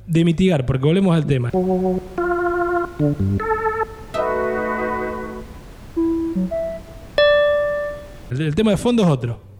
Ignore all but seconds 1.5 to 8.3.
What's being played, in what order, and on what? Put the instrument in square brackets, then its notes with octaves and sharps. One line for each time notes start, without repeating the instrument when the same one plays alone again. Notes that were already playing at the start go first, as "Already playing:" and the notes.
[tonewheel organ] F#3
F4
D3
G2
A4
[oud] A3 D#5 E5 [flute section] D#4 F#4 B4
[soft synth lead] E4
F#3
E5
[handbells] D5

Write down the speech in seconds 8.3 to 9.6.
El, el tema de fondo es otro,